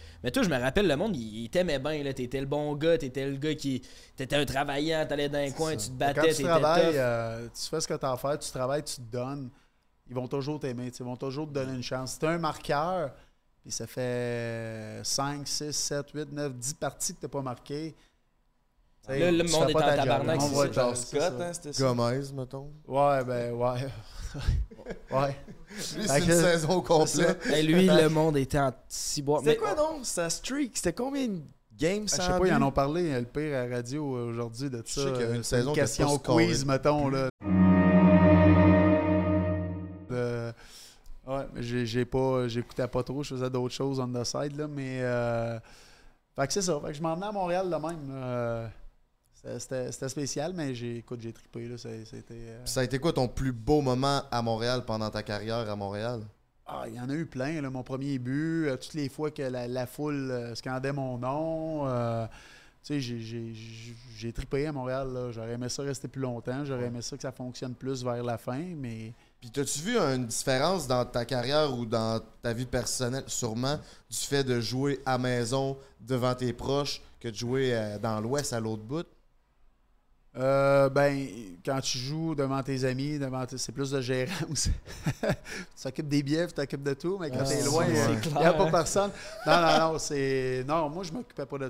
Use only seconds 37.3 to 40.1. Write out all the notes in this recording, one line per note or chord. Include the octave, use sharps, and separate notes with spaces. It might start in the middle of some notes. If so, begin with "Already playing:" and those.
F#2 F3 D4 D#4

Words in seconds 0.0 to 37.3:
Mais toi, je me rappelle, le monde, il, il t'aimait bien. là. T'étais le bon gars, t'étais le gars qui. T'étais un travaillant, t'allais dans un coin, tu te battais, Quand tu t'étais travailles, euh, tu fais ce que tu as à faire, tu travailles, tu te donnes. Ils vont toujours t'aimer. Ils vont toujours te donner une chance. Si un marqueur, puis ça fait 5, 6, 7, 8, 9, 10 parties que tu n'as pas marqué. Là, le monde est pas en tabarnak, On Genre Scott, hein, c'était ça? Gomez, mettons. Ouais, ben, ouais. ouais. Lui, c'est une que- saison complète. Hey, lui, le monde était en ciboire. C'était quoi donc sa streak? C'était combien de games Ah, sans Je sais pas, ils en ont parlé, le pire à la radio aujourd'hui de ça. sais qu'il y a une euh, saison question quiz, mettons, là.